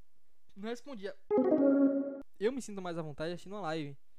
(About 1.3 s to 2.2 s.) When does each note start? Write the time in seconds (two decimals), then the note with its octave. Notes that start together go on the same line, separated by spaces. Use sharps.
1.31 G#4
1.37 C4
1.44 F#4
1.51 D#4
1.58 C#4